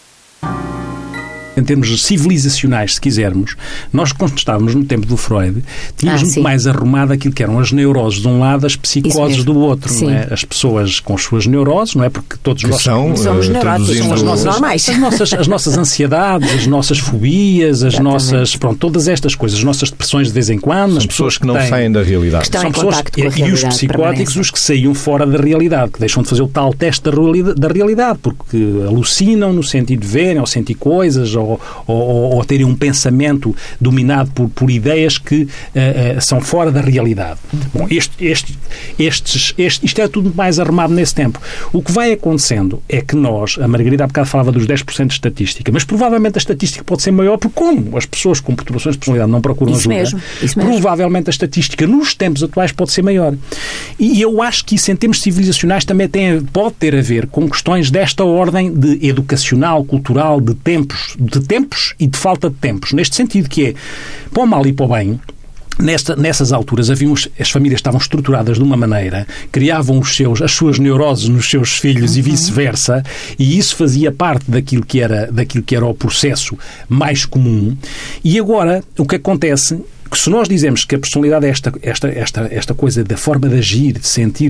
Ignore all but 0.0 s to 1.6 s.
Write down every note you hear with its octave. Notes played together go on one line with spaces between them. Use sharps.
B1 D#3 F3 F#3 C#4 D4 G4
A#4 D#5 B6